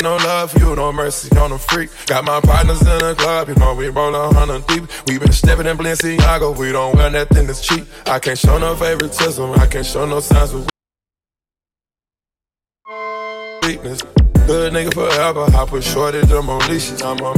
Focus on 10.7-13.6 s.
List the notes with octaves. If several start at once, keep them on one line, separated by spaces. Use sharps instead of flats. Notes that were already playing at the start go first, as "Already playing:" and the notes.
A3 C6